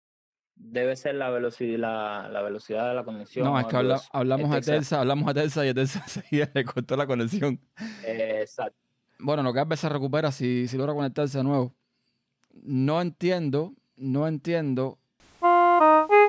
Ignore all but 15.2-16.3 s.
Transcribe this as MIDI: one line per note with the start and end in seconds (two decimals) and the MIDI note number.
15.43 15.76 65
15.80 16.00 63
16.10 16.25 68